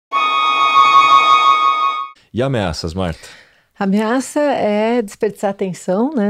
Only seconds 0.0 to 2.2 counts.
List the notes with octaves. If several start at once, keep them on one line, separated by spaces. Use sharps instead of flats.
C#6 D#6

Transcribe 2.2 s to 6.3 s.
E ameaças, Marta? A ameaça é desperdiçar atenção, né?